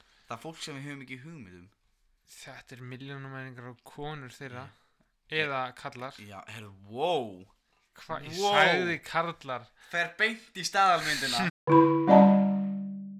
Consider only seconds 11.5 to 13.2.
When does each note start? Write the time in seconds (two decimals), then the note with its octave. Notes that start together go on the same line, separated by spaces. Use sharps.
11.67 D3 E4 B5
12.07 G3 C#4 D5 D#5 A5 A#5